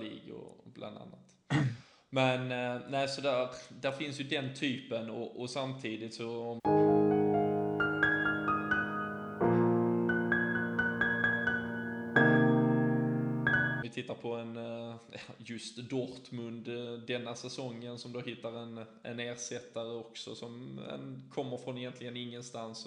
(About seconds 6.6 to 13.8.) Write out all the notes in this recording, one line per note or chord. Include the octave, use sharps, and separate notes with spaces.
G#2 D#3 G#3 G#5
F5
F#5
F5
F6
G#6
F6
D#6
F#6
A#2 F3 A#3
F#6
G#6
F#6
F#6
G#6
G#6
F#6
C3 D#3 A#3 G#6
G#6
F#6